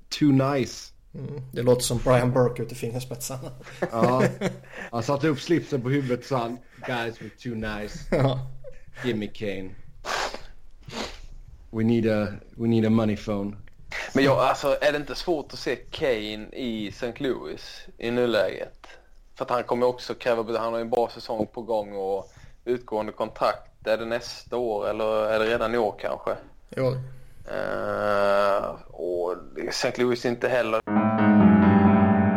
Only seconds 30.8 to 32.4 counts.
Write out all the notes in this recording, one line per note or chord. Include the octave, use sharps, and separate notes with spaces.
G#2
A2
G#2
F#2
G2
A2